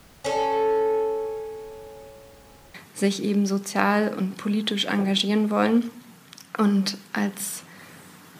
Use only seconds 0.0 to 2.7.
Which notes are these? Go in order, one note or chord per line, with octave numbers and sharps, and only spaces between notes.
C#4 A4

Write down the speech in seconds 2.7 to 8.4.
sich eben sozial und politisch engagieren wollen. Und als,